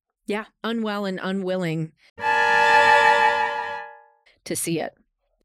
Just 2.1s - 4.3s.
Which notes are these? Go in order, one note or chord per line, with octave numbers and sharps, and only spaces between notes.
A#4 D5 G#5 A5 B5